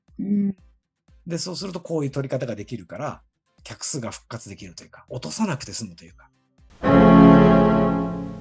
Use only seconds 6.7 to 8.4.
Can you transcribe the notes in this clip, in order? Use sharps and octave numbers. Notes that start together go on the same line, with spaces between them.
A1 C#3 F3 A3 C4 C#4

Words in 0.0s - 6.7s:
うん。で、そうするとこういう取り方ができるから、客数が復活できるというか、落とさなくて済むというか。